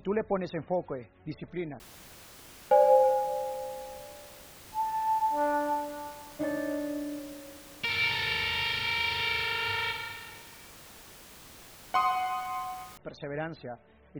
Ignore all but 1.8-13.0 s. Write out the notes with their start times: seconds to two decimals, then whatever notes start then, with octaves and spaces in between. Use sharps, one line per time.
2.71 C5 D5 G#5
4.73 A5
5.33 D4
6.39 D4 D#4 C#5 A5
7.85 A4 A#4
11.94 F#5 C6 D#6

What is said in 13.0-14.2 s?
perseverancia y